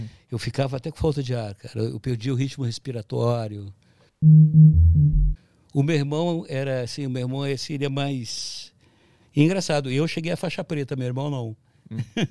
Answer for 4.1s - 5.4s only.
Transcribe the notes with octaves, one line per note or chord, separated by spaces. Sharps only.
D#3
D#3
E2
D3
F1